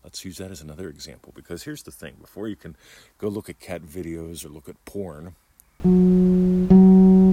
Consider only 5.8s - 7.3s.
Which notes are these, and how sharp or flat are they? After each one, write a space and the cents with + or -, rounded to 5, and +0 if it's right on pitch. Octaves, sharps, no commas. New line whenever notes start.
F#3 -25
F#3 +30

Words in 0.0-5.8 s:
Let's use that as another example because here's the thing before you can go look at cat videos or look at porn,